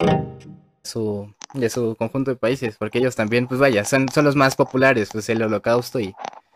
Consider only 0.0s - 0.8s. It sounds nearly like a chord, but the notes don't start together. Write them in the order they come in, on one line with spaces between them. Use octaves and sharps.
E2 G#2 D#3 C3